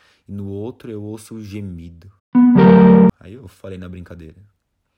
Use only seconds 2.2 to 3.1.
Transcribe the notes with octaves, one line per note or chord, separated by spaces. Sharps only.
B3
D3 F#3 G3 A3 G4 A#4